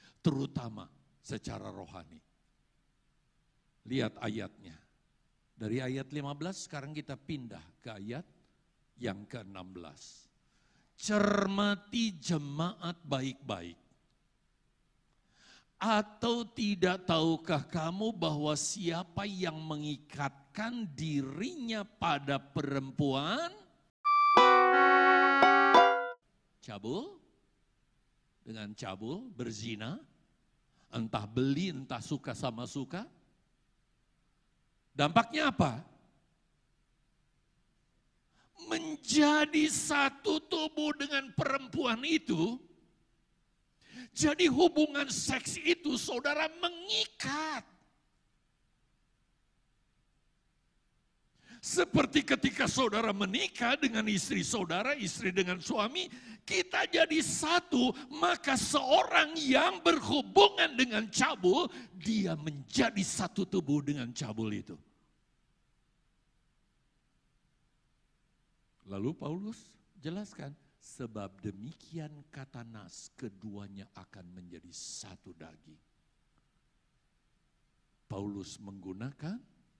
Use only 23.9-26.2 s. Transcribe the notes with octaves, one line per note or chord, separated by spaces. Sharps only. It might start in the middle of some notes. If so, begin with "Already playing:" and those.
D6
C4 F#4 B4
C#4
G4 F#5
B4 F5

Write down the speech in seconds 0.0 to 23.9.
terutama secara rohani? Lihat ayatnya. Dari ayat 15 sekarang kita pindah ke ayat yang ke-16. Cermati jemaat baik-baik. Atau tidak tahukah kamu bahwa siapa yang mengikatkan dirinya pada perempuan,